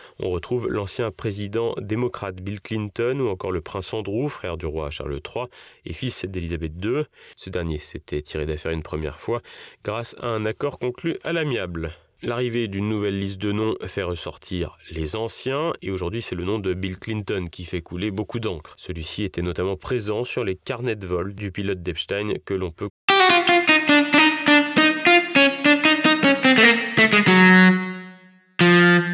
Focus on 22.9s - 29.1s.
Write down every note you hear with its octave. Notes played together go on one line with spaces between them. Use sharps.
G4
F#4
F4
F4
D#4
D4
D4
D#4
D4
D#4
F4
C#4
D4
D#4
D#4
C#4
C4
A3
A#3
A3
G#3
F#3
F3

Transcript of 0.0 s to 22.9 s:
on retrouve l'ancien président démocrate Bill Clinton ou encore le prince Andrew, frère du roi Charles III et fils d'Élisabeth II. Ce dernier s'était tiré d'affaire une première fois grâce à un accord conclu à l'amiable. L'arrivée d'une nouvelle liste de noms fait ressortir les anciens, et aujourd'hui c'est le nom de Bill Clinton qui fait couler beaucoup d'encre. Celui-ci était notamment présent sur les carnets de vol du pilote d'Epstein que l'on peut